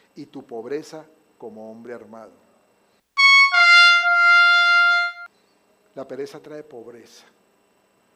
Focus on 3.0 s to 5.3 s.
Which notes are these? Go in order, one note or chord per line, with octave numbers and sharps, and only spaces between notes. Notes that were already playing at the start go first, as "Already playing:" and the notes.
C#6
F5
F5